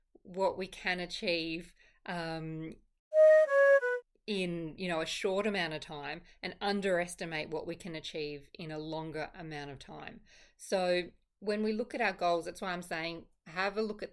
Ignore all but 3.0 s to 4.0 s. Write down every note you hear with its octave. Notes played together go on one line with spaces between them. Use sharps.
D#5
C#5
B4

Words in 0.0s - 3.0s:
what we can achieve um,